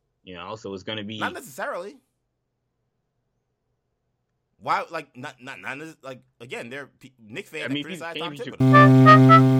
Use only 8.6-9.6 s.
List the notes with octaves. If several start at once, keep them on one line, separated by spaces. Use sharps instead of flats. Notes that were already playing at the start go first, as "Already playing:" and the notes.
Already playing: C3
D5
D#5
E5